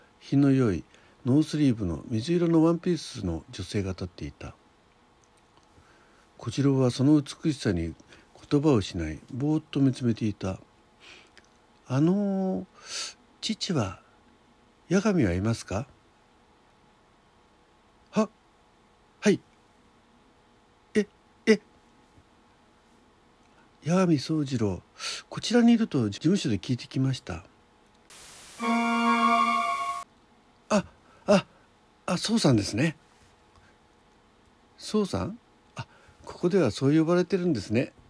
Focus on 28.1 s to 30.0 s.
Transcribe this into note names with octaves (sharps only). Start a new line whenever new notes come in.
A#3 F5 C#6 D6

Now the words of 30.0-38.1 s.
あああそうさんですねそうさん？あここではそう呼ばれてるんですね